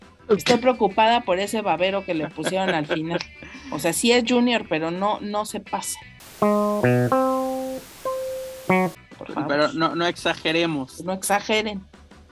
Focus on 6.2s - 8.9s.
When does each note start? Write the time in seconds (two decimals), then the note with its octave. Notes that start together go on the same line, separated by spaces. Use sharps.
6.42 G#3
6.83 B2
7.12 C4
8.05 C5
8.70 F#3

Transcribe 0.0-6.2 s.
Estoy preocupada por ese babero que le pusieron al final. O sea, sí es Junior, pero no, no se pasa.